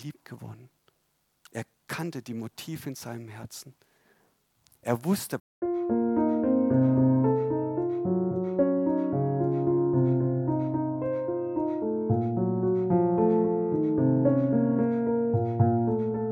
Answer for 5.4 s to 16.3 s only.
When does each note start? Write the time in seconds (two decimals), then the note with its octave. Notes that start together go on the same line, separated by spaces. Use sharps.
5.62 F4
5.89 A#3
6.16 D#4
6.43 C4
6.70 C3
6.97 C3
7.24 A4
7.50 D#4
7.77 F4
8.05 F#3
8.31 F#3
8.59 C#4
8.86 D#4
9.12 C#3
9.40 F4
9.67 F4
9.93 C3
10.20 C4
10.47 D#4
10.74 D#4
11.01 C5
11.28 F4
11.56 D#4
11.82 A3
12.09 A#2
12.36 F#3
12.63 F#4
12.90 F3
13.18 A3
13.44 A3
13.72 D#3
13.98 C3
14.25 C#4
14.52 A#3
14.78 A#3
15.06 A#4
15.33 A#2
15.59 A#2
15.87 A3
16.14 A4